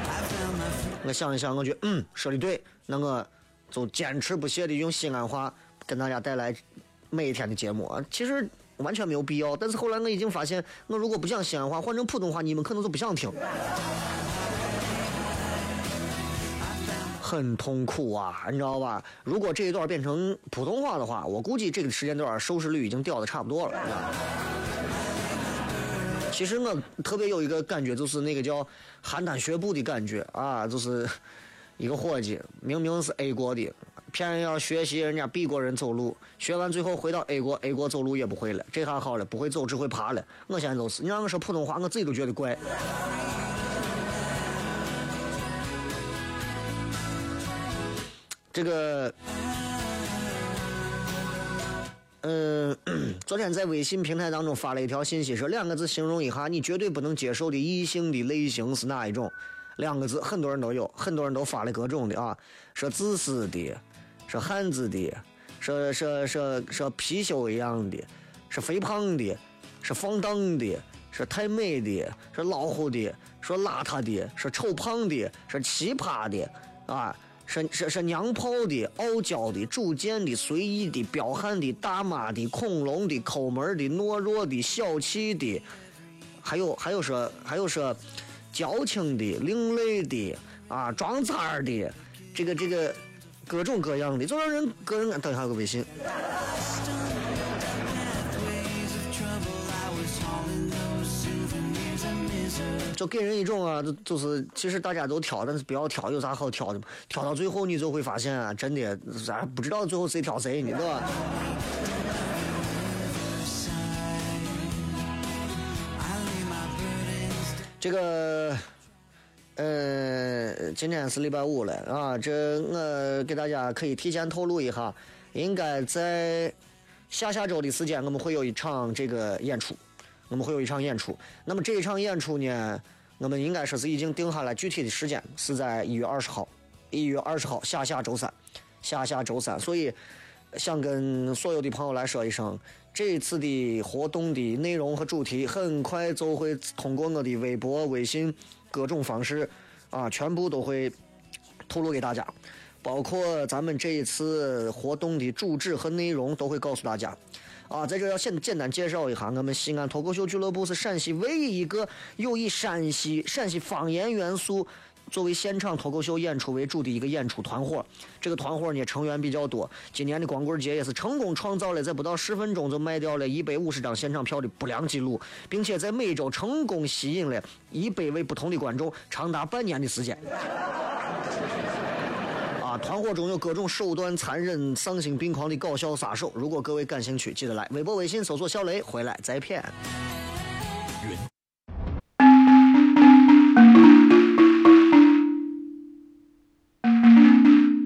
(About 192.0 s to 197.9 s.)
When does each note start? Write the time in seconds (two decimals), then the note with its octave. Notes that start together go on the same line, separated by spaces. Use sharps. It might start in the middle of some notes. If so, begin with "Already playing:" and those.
192.20 C4
192.47 C4
192.74 D4
192.96 D4
193.01 C4
193.28 D4
193.57 A#3
193.75 E4
193.84 D4
194.11 F4
194.38 E4
194.65 E4
194.92 D4
196.84 A#3
197.04 A#3
197.16 D4
197.25 C4
197.45 D4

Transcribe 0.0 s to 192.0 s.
我想一想，我觉得嗯，说的对，那我就坚持不懈的用西安话跟大家带来每一天的节目。其实。完全没有必要，但是后来我已经发现，我如果不讲西安话，换成普通话，你们可能就不想听，很痛苦啊，你知道吧？如果这一段变成普通话的话，我估计这个时间段收视率已经掉的差不多了。其实我特别有一个感觉，就是那个叫邯郸学步的感觉啊，就是。一个伙计明明是 A 国的，偏要学习人家 B 国人走路，学完最后回到 A 国，A 国走路也不会了。这下好了，不会走只会爬了。我现在都是，你让我说普通话，我自己都觉得怪。这个，嗯，昨天在微信平台当中发了一条信息，说两个字形容一下你绝对不能接受的异性的类型是哪一种？两个字，很多人都有，很多人都发了各种的啊，说自私的，说汉子的，说说说说貔貅一样的，是肥胖的，是放荡的，是太美的，是老虎的，说邋遢的，说丑胖的，说奇葩的，啊，说说说娘炮的，傲娇的，主见的，随意的，彪悍的，大妈的，恐龙的，抠门的，懦弱的，小气的，还有还有说还有说。矫情的、另类的啊，装叉的，这个这个各种各样的，就让人个人等一下个微信。就给人一种啊，就就是其实大家都挑，但是不要挑，有啥好挑的？挑到最后你就会发现啊，真的咱不知道最后谁挑谁你知道吧？这个，呃，今天是礼拜五了啊，这我给大家可以提前透露一下，应该在下下周的时间，我们会有一场这个演出，我们会有一场演出。那么这一场演出呢，我们应该说是已经定下来具体的时间，是在一月二十号，一月二十号下下周三，下下周三，所以。想跟所有的朋友来说一声，这一次的活动的内容和主题很快就会通过我的微博、微信各种方式啊，全部都会透露给大家，包括咱们这一次活动的主旨和内容都会告诉大家。啊，在这要先简单介绍一下，我们西安脱口秀俱乐部是陕西唯一一个有以陕西陕西方言元素。作为现场脱口秀演出为主的一个演出团伙，这个团伙呢成员比较多。今年的光棍节也是成功创造了在不到十分钟就卖掉了一百五十张现场票的不良记录，并且在每周成功吸引了一百位不同的观众，长达半年的时间。团伙中有各种手段残忍、丧心病狂的搞笑杀手。如果各位感兴趣，记得来微博、微信搜索“小雷”回来再骗。